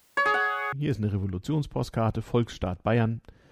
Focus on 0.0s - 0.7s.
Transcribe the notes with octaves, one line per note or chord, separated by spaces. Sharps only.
C#5
G#4
F#5